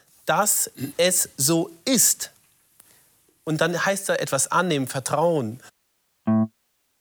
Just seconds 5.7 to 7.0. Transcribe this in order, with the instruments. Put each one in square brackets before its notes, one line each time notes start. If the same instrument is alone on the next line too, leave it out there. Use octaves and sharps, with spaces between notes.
[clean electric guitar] A2